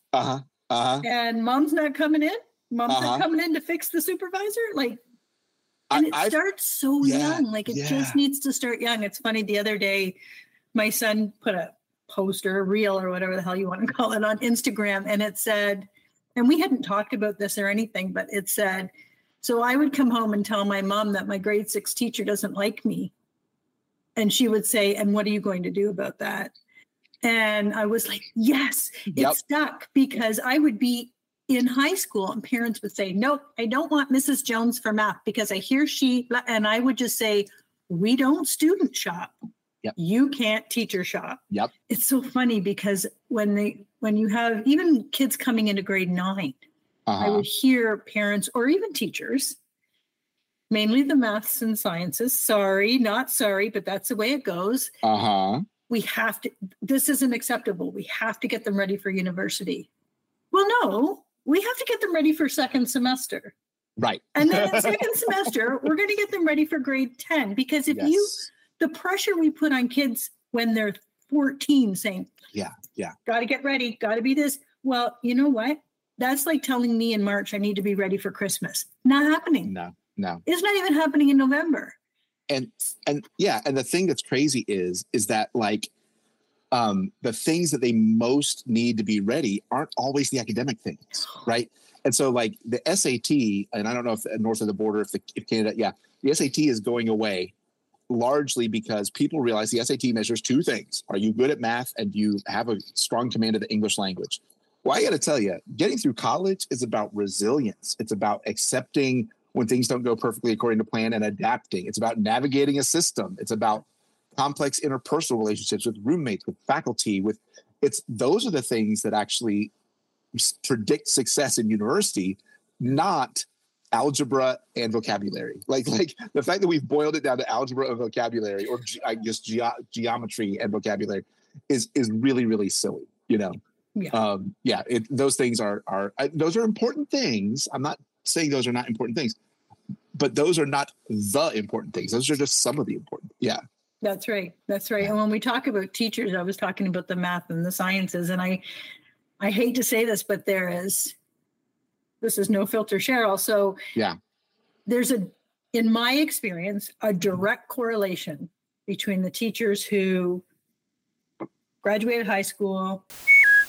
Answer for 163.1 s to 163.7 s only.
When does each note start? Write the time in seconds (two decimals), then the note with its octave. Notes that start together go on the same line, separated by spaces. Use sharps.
163.28 C#7
163.44 G#6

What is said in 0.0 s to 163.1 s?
Uh huh. Uh huh. And mom's not coming in. Mom's uh-huh. not coming in to fix the supervisor. Like, and it I, starts so yeah, young like it yeah. just needs to start young it's funny the other day my son put a poster a reel or whatever the hell you want to call it on instagram and it said and we hadn't talked about this or anything but it said so i would come home and tell my mom that my grade six teacher doesn't like me And she would say, And what are you going to do about that? And I was like, Yes, it Yep. stuck because I would be in high school and parents would say, Nope, I don't want Mrs. Jones for math because I hear she, and I would just say, We don't student shop. Yep. You can't teacher shop. Yep. It's so funny because when they, when you have even kids coming into grade nine, I Uh-huh. would hear parents or even teachers, mainly the maths and sciences, sorry, not sorry, but that's the way it goes. Uh-huh. We have to, this isn't acceptable. We have to get them ready for university. Well, no, we have to get them ready for second semester. Right. And then in second semester, we're going to get them ready for grade 10 because if you, the pressure we put on kids when they're 14 saying, Yeah. Yeah. got to get ready, got to be this. Well, you know what? That's like telling me in March I need to be ready for Christmas. Not happening. No. No. It's not even happening in November. and and yeah and the thing that's crazy is is that like um the things that they most need to be ready aren't always the academic things right and so like the SAT and I don't know if north of the border if the if Canada yeah the SAT is going away largely because people realize the SAT measures two things are you good at math and do you have a strong command of the English language well I got to tell you getting through college is about resilience it's about accepting when things don't go perfectly according to plan and adapting. It's about navigating a system. It's about complex interpersonal relationships with roommates, with faculty, with it's those are the things that actually predict success in university, not algebra and vocabulary. Like like the fact that we've boiled it down to algebra and vocabulary or ge- I guess ge- geometry and vocabulary is is really really silly, you know. Yeah. Um yeah, it, those things are are I, those are important things. I'm not saying those are not important things but those are not the important things. Those are just some of the important. Yeah. That's right. That's right. And when we talk about teachers, I was talking about the math and the sciences, and I, I hate to say this, but there is, this is no filter, Cheryl. So Yeah. there's a, in my experience, a direct correlation between the teachers who graduated high school,